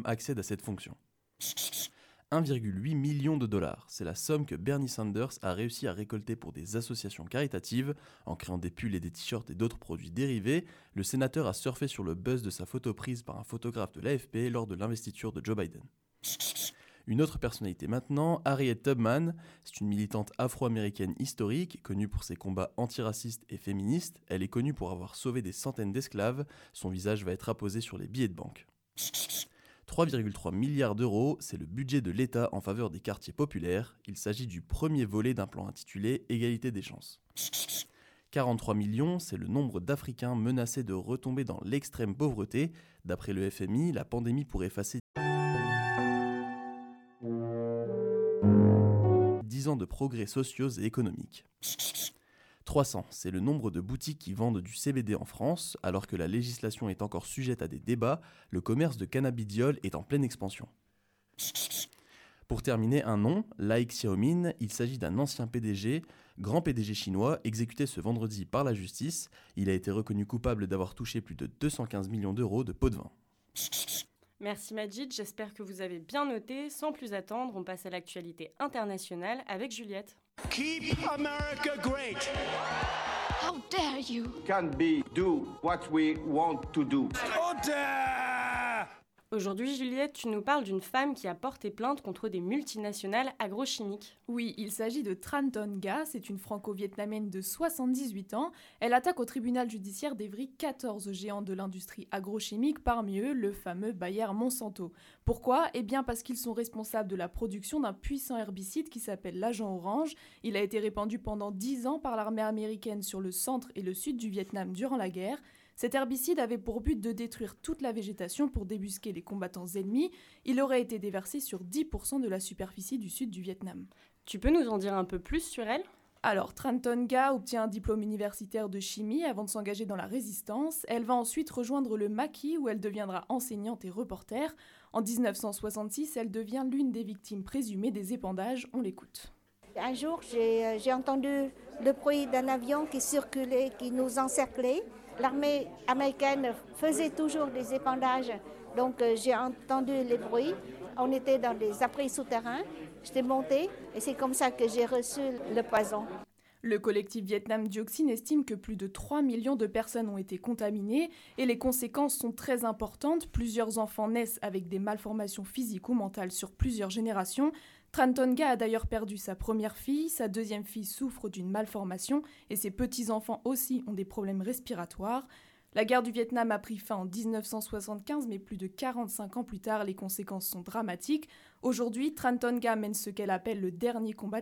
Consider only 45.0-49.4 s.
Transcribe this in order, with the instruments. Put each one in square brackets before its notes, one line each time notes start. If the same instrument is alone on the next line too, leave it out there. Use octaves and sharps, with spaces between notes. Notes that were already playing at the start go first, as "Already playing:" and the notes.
[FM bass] D3 [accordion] F#4 G5 [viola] A5
[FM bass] A#2
B3
[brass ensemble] A#2
G3 A4
[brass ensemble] G1 [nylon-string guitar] G#2
[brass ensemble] F#3 D4 F#4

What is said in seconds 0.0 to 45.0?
accède à cette fonction. 1,8 million de dollars. C'est la somme que Bernie Sanders a réussi à récolter pour des associations caritatives en créant des pulls et des t-shirts et d'autres produits dérivés. Le sénateur a surfé sur le buzz de sa photo prise par un photographe de l'AFP lors de l'investiture de Joe Biden. Une autre personnalité maintenant, Harriet Tubman, c'est une militante afro-américaine historique, connue pour ses combats antiracistes et féministes. Elle est connue pour avoir sauvé des centaines d'esclaves. Son visage va être apposé sur les billets de banque. 3,3 milliards d'euros, c'est le budget de l'État en faveur des quartiers populaires. Il s'agit du premier volet d'un plan intitulé Égalité des chances. 43 millions, c'est le nombre d'Africains menacés de retomber dans l'extrême pauvreté. D'après le FMI, la pandémie pourrait effacer